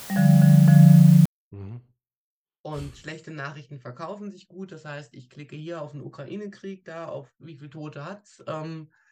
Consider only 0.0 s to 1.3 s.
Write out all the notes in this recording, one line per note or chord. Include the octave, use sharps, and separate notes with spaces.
G3
D3 F3
D3 F3
D3 F3